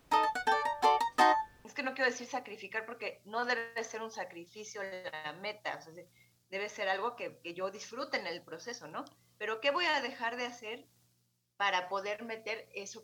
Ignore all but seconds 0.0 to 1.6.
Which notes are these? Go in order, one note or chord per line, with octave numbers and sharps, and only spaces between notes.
D#4 A4 D#5 A#5
A5
F#5
A4 D5 G5
A#5
F#4 A4 D5 C6
A#5
D#4 F#4 C5 D#5 A5